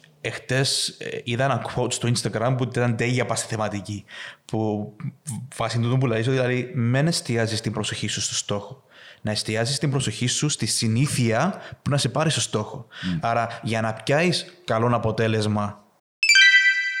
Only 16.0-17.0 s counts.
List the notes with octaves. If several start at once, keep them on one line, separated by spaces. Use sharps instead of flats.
E7
D7
G6
B6